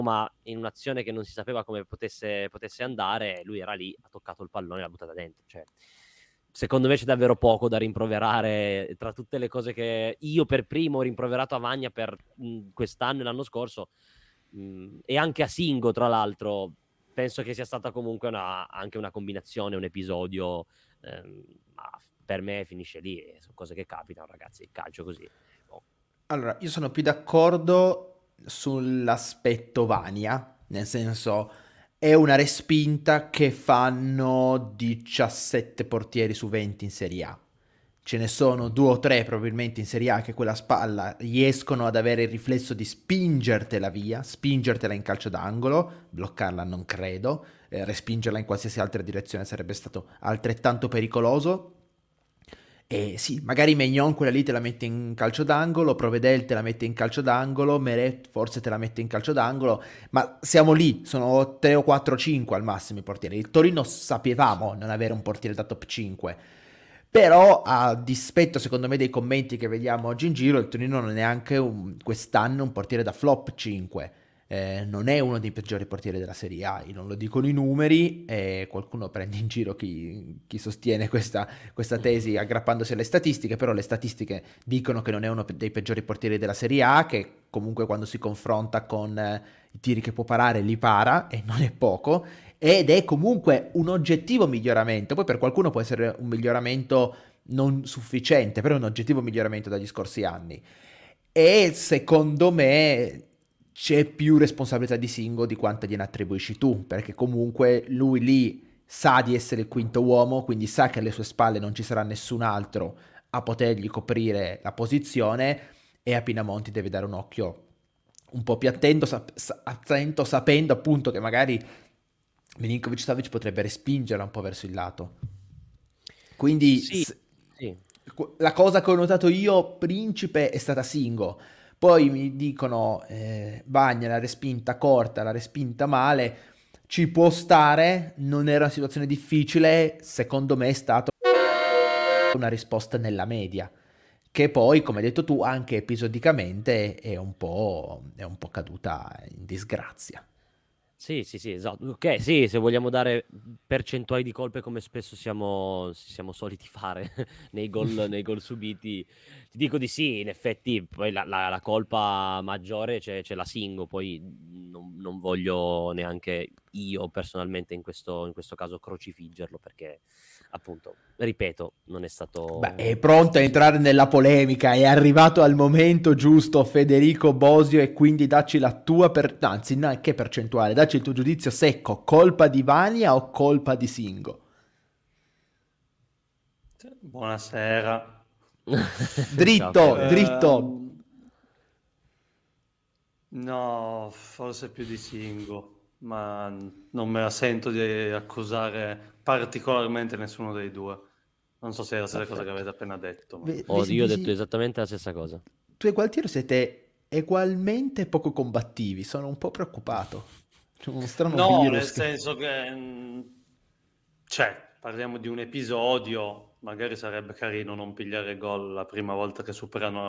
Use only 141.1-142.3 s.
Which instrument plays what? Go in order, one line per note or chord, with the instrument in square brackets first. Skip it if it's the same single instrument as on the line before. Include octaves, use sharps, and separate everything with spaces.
[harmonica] F#4 [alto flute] B4
[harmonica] D#4 F4 [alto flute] C5
[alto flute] B4
C5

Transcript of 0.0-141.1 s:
ma in un'azione che non si sapeva come potesse, potesse andare, lui era lì, ha toccato il pallone e l'ha buttata dentro. Cioè, secondo me c'è davvero poco da rimproverare tra tutte le cose che io per primo ho rimproverato a Vagna per mh, quest'anno e l'anno scorso Mm, e anche a Singo, tra l'altro, penso che sia stata comunque una, anche una combinazione, un episodio, ehm, ma per me finisce lì, sono cose che capitano ragazzi, il calcio così. Oh. Allora, io sono più d'accordo sull'aspetto Vania, nel senso è una respinta che fanno 17 portieri su 20 in Serie A. Ce ne sono due o tre probabilmente in Serie A che quella spalla riescono ad avere il riflesso di spingertela via, spingertela in calcio d'angolo, bloccarla non credo, eh, respingerla in qualsiasi altra direzione sarebbe stato altrettanto pericoloso. E sì, magari Megnon quella lì te la mette in calcio d'angolo, Provedel te la mette in calcio d'angolo, Meret forse te la mette in calcio d'angolo, ma siamo lì, sono 3 o 4 o 5 al massimo i portieri. Il Torino sapevamo non avere un portiere da top 5, però a dispetto secondo me dei commenti che vediamo oggi in giro, il Torino non è neanche un, quest'anno un portiere da flop 5 eh, non è uno dei peggiori portieri della Serie A, non lo dicono i numeri, e qualcuno prende in giro chi, chi sostiene questa, questa, tesi aggrappandosi alle statistiche, però le statistiche dicono che non è uno dei peggiori portieri della Serie A, che comunque quando si confronta con eh, i tiri che può parare li para, e non è poco, ed è comunque un oggettivo miglioramento, poi per qualcuno può essere un miglioramento non sufficiente, però è un oggettivo miglioramento dagli scorsi anni. E secondo me c'è più responsabilità di Singo di quanta gliene attribuisci tu, perché comunque lui lì sa di essere il quinto uomo, quindi sa che alle sue spalle non ci sarà nessun altro a potergli coprire la posizione e a Pinamonti deve dare un occhio un po' più attento, sap- attento sapendo appunto che magari Milinkovic Savic potrebbe respingerla un po' verso il lato. Quindi sì, s- sì. la cosa che ho notato io, principe, è stata Singo poi mi dicono eh, Bagna la respinta corta, la respinta male, ci può stare, non era una situazione difficile, secondo me è stata